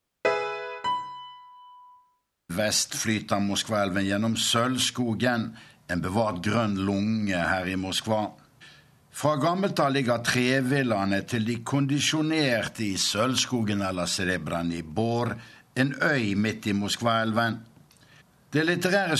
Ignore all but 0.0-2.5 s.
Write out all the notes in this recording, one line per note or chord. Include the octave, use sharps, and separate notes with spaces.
G#4 B4 E5
B5